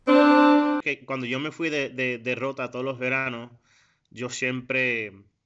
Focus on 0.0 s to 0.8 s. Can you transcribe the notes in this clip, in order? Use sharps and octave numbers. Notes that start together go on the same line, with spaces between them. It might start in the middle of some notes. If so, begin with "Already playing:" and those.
C4 D4